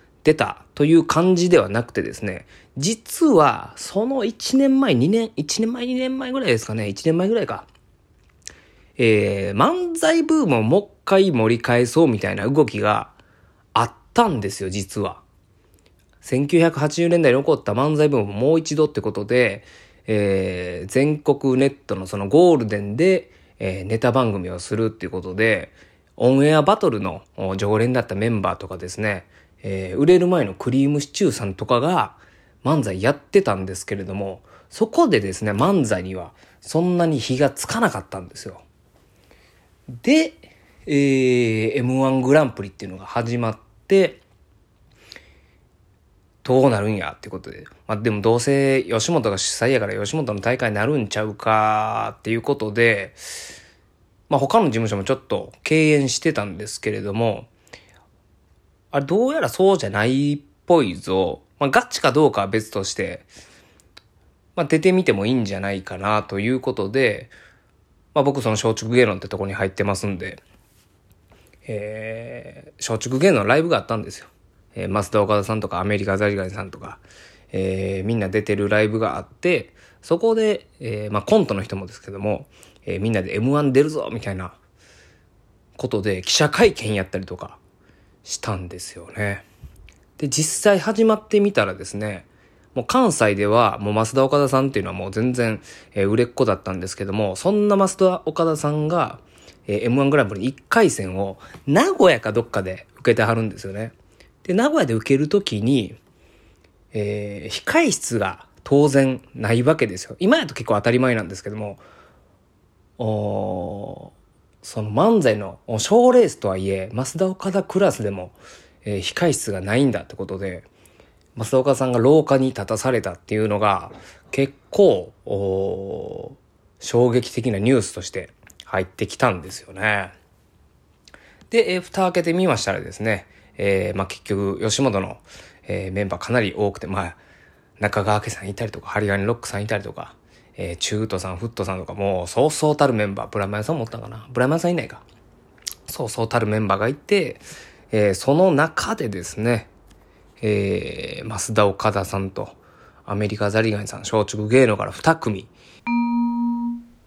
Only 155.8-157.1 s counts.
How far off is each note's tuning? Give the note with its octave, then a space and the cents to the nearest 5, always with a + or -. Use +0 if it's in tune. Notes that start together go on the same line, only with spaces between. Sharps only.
A#3 +30